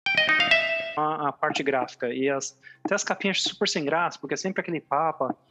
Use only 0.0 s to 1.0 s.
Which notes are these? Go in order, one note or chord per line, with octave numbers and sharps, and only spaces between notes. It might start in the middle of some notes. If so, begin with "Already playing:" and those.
G5
D#5
D#4
F5
E5